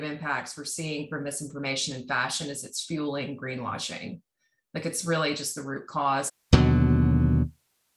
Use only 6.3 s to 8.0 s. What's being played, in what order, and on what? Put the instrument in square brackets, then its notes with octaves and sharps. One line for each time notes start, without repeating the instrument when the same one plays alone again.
[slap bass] D#2 B2 D3 F#3